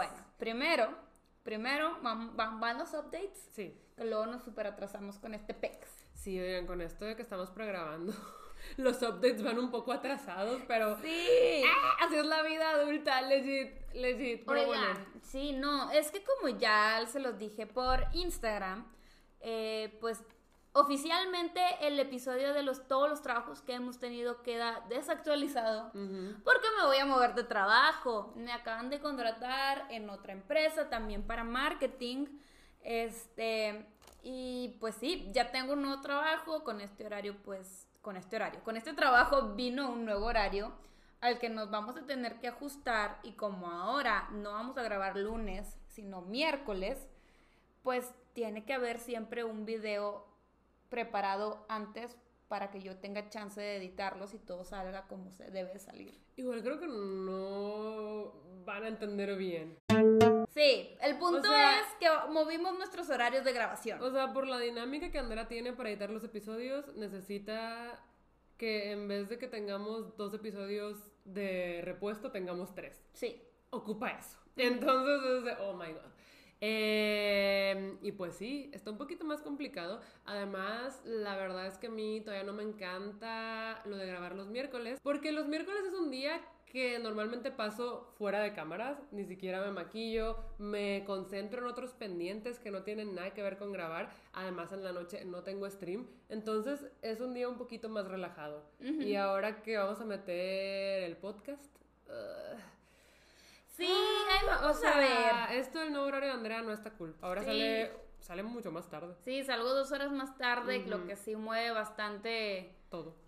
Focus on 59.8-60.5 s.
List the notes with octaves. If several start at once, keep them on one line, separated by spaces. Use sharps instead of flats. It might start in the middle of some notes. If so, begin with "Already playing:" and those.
A3
A#3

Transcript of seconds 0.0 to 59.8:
bueno, primero, primero van, los updates. Sí. Que luego nos super atrasamos con este PEX. Sí, oigan, con esto de que estamos pregrabando, los updates van un poco atrasados, pero Sí. ¡Ah! así es la vida adulta, legit, legit. Pero Oigan, bueno, sí, no, es que como ya se los dije por Instagram, eh, pues oficialmente el episodio de los todos los trabajos que hemos tenido queda desactualizado porque me voy a mover de trabajo. Me acaban de contratar en otra empresa también para marketing. Este, y pues sí, ya tengo un nuevo trabajo con este horario, pues con este horario. Con este trabajo vino un nuevo horario al que nos vamos a tener que ajustar y como ahora no vamos a grabar lunes, sino miércoles, pues tiene que haber siempre un video preparado antes para que yo tenga chance de editarlos y todo salga como se debe salir. igual creo que no van a entender bien.